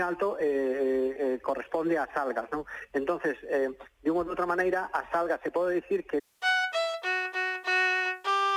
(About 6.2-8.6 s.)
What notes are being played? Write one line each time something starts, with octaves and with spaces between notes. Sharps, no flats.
F#5
E5
F#4
F#4
F#4
G4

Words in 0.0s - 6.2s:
alto eh, eh, eh corresponde ás algas. Non? entonces eh, de unha ou outra maneira, as algas se pode dicir que